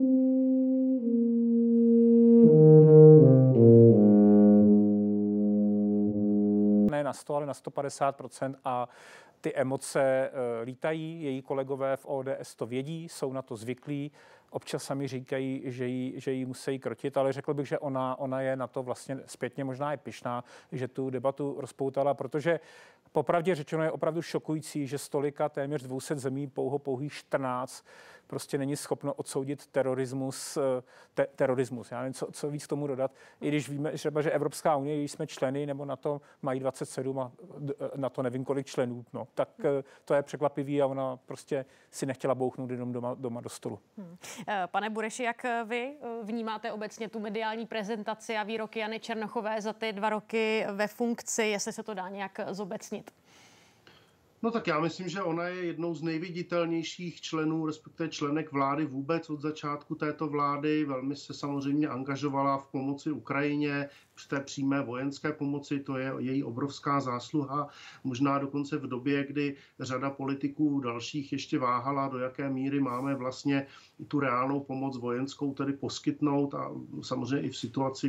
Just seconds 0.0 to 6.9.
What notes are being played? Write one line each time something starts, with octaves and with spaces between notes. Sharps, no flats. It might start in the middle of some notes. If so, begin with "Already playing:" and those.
Already playing: C4
A#3
D#3
D#3
C3
A#2
G#2
G#2
G#2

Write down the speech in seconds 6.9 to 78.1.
ne na 100, ale na 150% a ty emoce lítají, její kolegové v ODS to vědí, jsou na to zvyklí občas sami říkají, že ji, že ji musí krotit, ale řekl bych, že ona, ona je na to vlastně zpětně možná je pišná, že tu debatu rozpoutala, protože Popravdě řečeno je opravdu šokující, že stolika téměř 200 zemí, pouho pouhých 14, prostě není schopno odsoudit terorismus. Eh, te, terorismus. Já nevím, co, co víc tomu dodat. I když víme třeba, že Evropská unie, když jsme členy, nebo na to mají 27 a na to nevím kolik členů, no, tak eh, to je překvapivý a ona prostě si nechtěla bouchnout jenom doma, doma do stolu. Hmm. Eh, pane Bureši, jak vy vnímáte obecně tu mediální prezentaci a výroky Jany Černochové za ty dva roky ve funkci, jestli se to dá nějak zobecnit? No tak já myslím, že ona je jednou z nejviditelnějších členů, respektive členek vlády vůbec od začátku této vlády. Velmi se samozřejmě angažovala v pomoci Ukrajině, v té přímé vojenské pomoci, to je její obrovská zásluha. Možná dokonce v době, kdy řada politiků dalších ještě váhala, do jaké míry máme vlastně tu reálnou pomoc vojenskou tedy poskytnout a samozřejmě i v situaci,